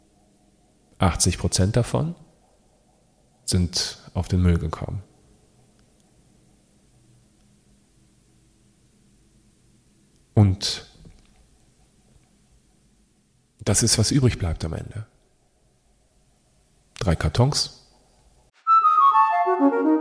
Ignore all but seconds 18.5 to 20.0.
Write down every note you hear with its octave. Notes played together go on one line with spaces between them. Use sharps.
E6
D#6
C#6
A5
F5
F#4
C#4
A#4
D#4